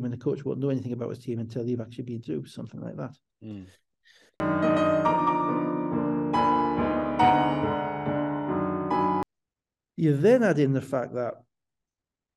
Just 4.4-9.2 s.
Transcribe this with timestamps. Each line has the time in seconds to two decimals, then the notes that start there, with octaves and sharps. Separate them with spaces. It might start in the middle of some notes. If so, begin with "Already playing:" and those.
Already playing: F#2 D#3 G#3 D4
4.62 F#2 D#3 G#3 D4 D#5
4.76 D#5
5.05 D3 F3 B3 D#4 A#5 D6
5.27 A#5 D6
5.48 D3 F3 B3 D#4
5.91 D2 D3 F3 A#3 D4
6.33 D2 D3 F3 A#3 D4 G#5 B5
6.77 D2 D3 G#3 B3 D#4
7.19 D2 D3 G#3 B3 D#4 F#5 A#5
7.62 D2 D3 G#3 D4
8.06 D2 D3 G#3 D4
8.48 F#2 D#3 F#3 D4
8.90 F#2 D#3 F#3 D4 G#5 B5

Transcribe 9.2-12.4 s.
You then add in the fact that